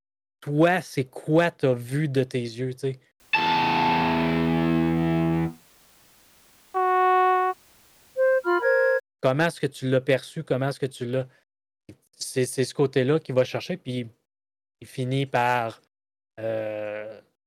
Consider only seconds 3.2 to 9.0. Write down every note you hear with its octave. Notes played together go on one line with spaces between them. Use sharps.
E2 A5
F#4
C5
F4 B5 F6
A#4 C5 G#6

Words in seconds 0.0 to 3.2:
Toi, c'est quoi tu as vu de tes yeux, tu sais?